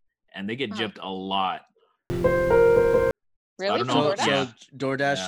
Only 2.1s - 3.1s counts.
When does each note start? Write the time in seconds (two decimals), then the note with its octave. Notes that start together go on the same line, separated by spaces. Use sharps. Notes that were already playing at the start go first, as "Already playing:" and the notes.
Already playing: C3 F3
2.24 C5
2.50 A#4
2.76 C5
2.94 C5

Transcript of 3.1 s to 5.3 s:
really don't know, So, DoorDash? so DoorDash Yeah.